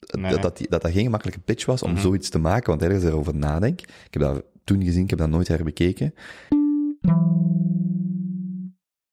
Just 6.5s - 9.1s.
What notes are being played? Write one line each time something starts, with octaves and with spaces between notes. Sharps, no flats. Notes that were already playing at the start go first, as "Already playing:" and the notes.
D4
E3 F#3